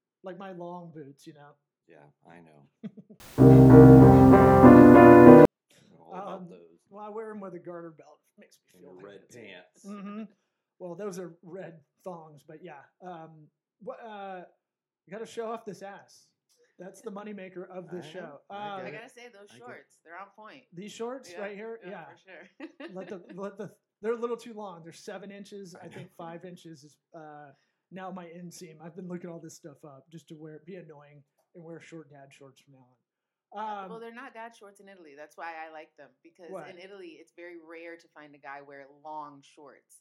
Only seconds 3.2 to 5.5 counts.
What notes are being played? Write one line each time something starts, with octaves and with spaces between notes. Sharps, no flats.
C2 C3 D#3
C2 C3 D#3
F2 C3 G3 C4
F2 C3 G3 C4
B2 B3 D4 F4
B2 B3 D4 F4
D#3 B3 D4